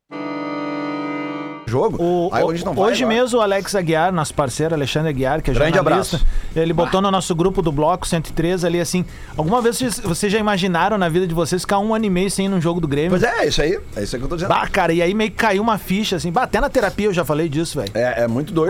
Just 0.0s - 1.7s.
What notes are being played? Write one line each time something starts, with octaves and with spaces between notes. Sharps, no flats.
D3 E3 G3 D4 D#4